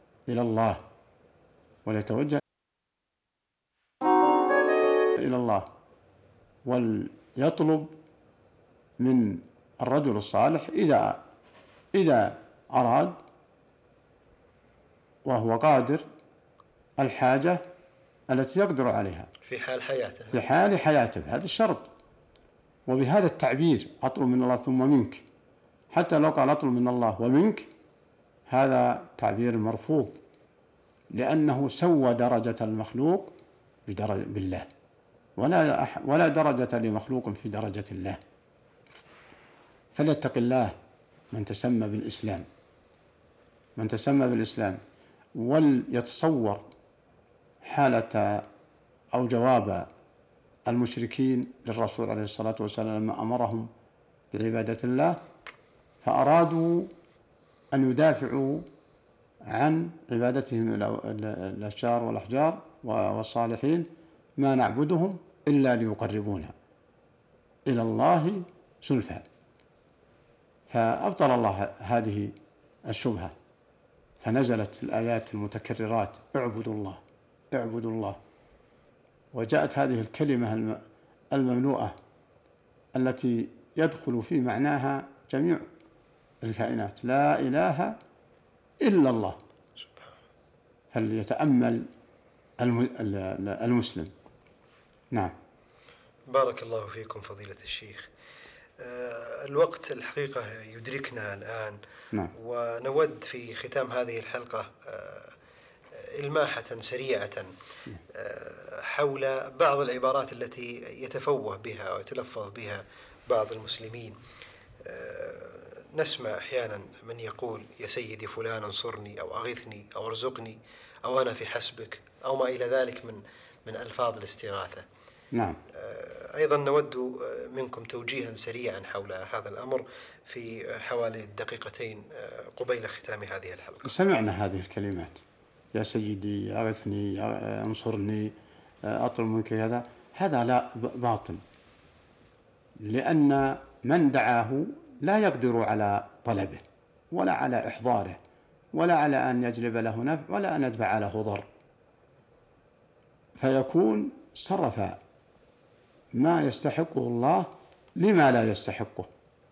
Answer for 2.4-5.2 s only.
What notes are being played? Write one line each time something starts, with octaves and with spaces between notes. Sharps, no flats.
C4 D#4 F#4
D4 F#4 G#4
A4 C#5 D5 G#5
D#5
C#5